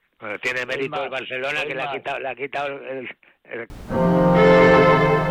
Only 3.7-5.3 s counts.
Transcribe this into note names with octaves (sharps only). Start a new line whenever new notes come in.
C3 D#3 F3
A4 C5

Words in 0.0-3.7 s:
Bueno, tiene mérito el Barcelona que le ha quitado, le ha quitado el,